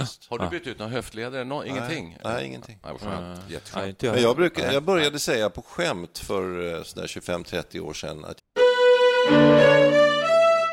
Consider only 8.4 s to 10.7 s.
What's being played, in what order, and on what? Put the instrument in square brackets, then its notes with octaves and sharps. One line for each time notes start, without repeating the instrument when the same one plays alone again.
[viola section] B4
D3 A#3 D4
C#5
D5
E5